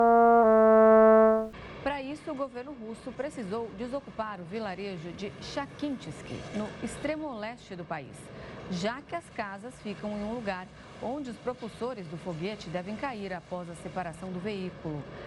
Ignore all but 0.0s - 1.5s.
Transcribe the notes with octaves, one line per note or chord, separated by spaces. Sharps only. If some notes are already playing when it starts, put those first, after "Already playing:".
Already playing: A#3
A3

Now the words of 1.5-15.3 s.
Para isso, o governo russo precisou desocupar o vilarejo de Chakintsky, no extremo leste do país, já que as casas ficam em um lugar onde os propulsores do foguete devem cair após a separação do veículo.